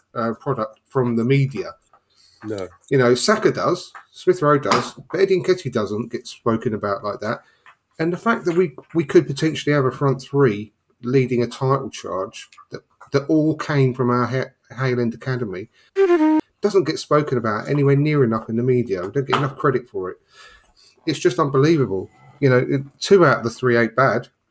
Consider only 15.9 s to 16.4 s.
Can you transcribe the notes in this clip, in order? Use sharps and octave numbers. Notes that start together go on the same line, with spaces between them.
G4
F4
D#4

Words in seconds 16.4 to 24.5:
doesn't get spoken about anywhere near enough in the media. We don't get enough credit for it. It's just unbelievable. You know, two out of the three ain't bad.